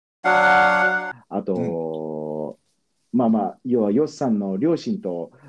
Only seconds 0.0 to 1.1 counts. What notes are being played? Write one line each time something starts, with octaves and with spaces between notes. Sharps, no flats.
F#3 D4 F5 F#5